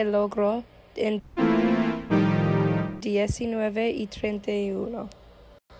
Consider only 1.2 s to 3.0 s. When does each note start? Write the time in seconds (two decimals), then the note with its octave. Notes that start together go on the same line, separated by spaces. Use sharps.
1.37 E3 A3 A#3 C4 E4 F4
2.09 A2 D#3 F3 G3 D#4 G4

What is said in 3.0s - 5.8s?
19 y 31.